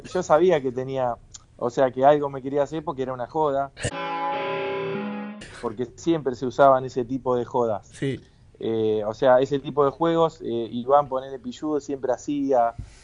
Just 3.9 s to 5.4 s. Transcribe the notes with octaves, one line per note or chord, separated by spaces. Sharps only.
E3 G3 C#4
G4 D5 D#5
G#3